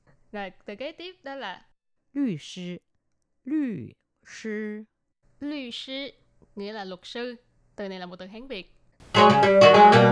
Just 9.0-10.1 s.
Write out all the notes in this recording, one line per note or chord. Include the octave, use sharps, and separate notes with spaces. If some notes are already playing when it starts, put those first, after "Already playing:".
F#3 G#3 C#5
C#3
G3
D#3 F#4
F#3 G#3 G#4
B2 G3 A#3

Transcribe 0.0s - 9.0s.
rồi từ kế tiếp đó là luật sư. Luật sư. Luật sư nghĩa là luật sư. Từ này là một từ hán việt.